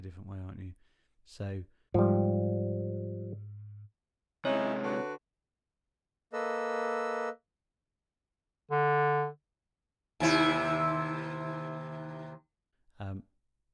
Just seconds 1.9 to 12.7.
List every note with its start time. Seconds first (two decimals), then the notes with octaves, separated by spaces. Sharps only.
1.94 G#2 F3 G3
4.45 C3 G#3 C#4 D#4 E4 C#5
4.84 D3 F#4 B4
6.33 A#3 A4 B4 D#5 E6
8.71 D3
10.20 D#2 C3 E4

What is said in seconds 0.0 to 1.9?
different way, aren't you? So,